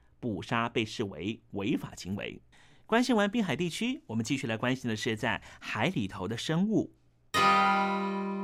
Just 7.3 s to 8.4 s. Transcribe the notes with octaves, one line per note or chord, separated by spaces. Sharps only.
G3 F4 B4 D#5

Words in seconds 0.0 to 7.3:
捕杀被视为违法行为。关心完滨海地区，我们继续来关心的是在海里头的生物。